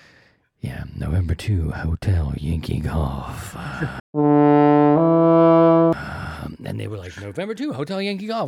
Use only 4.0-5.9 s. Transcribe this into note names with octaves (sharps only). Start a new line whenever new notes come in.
D3
E3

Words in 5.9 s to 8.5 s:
Um, and they were like, November 2, Hotel Yankee Golf.